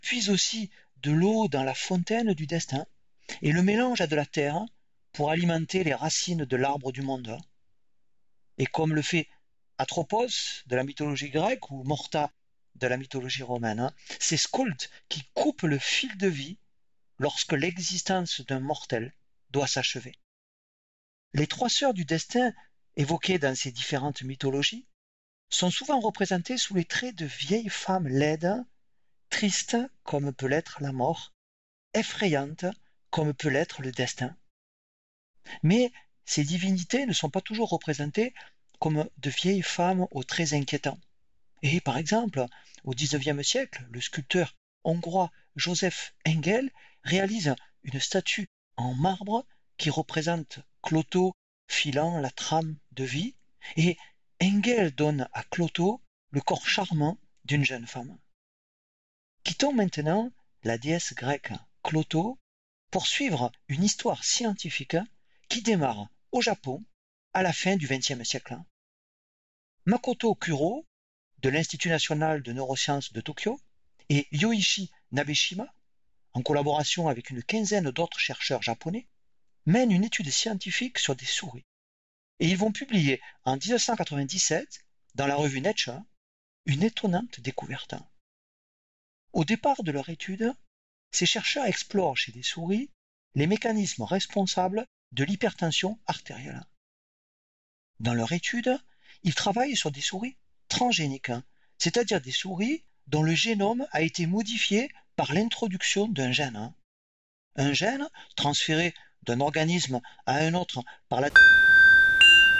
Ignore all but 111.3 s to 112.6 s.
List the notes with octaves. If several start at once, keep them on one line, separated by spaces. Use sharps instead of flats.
G6
F7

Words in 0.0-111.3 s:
puisent aussi de l'eau dans la fontaine du destin et le mélangent à de la terre pour alimenter les racines de l'arbre du monde. Et comme le fait Atropos de la mythologie grecque ou Morta de la mythologie romaine, hein. c'est qui coupe le fil de vie lorsque l'existence d'un mortel doit s'achever. Les trois sœurs du destin évoquées dans ces différentes mythologies sont souvent représentées sous les traits de vieilles femmes laides, tristes comme peut l'être la mort, effrayantes comme peut l'être le destin. Mais ces divinités ne sont pas toujours représentées comme de vieilles femmes aux traits inquiétants. Et par exemple, au XIXe siècle, le sculpteur hongrois Joseph Engel réalise une statue en marbre qui représente Cloto filant la trame de vie, et Engel donne à Cloto le corps charmant d'une jeune femme. Quittons maintenant la déesse grecque Cloto pour suivre une histoire scientifique qui démarre au Japon à la fin du XXe siècle. Makoto Kuro, de l'Institut national de neurosciences de Tokyo, et Yoichi Nabeshima, en collaboration avec une quinzaine d'autres chercheurs japonais, mènent une étude scientifique sur des souris. Et ils vont publier en 1997, dans la revue Nature, une étonnante découverte. Au départ de leur étude, ces chercheurs explorent chez des souris les mécanismes responsables de l'hypertension artérielle. Dans leur étude, ils travaillent sur des souris transgéniques, c'est-à-dire des souris dont le génome a été modifié par l'introduction d'un gène. Un gène transféré d'un organisme à un autre par la